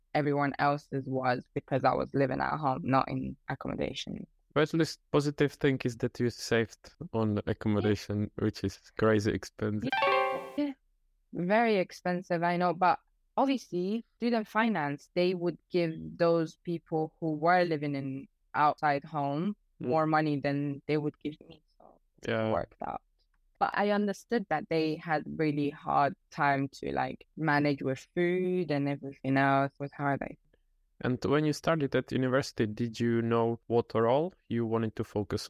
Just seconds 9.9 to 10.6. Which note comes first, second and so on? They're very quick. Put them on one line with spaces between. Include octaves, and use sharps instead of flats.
G5 A5 C#5 G4 C5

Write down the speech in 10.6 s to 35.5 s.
Yeah, very expensive, I know, but obviously, student finance, they would give those people who were living in outside home Mm. more money than they would give me. So it Yeah. worked out. But I understood that they had really hard time to like manage with food and everything else was hard. I And when you started at university, did you know what role you wanted to focus